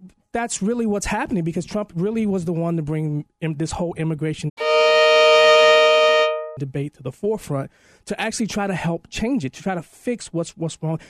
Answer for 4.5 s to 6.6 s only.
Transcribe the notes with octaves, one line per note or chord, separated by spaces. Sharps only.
A#4 D#5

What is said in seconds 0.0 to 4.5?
that's really what's happening because Trump really was the one to bring this whole immigration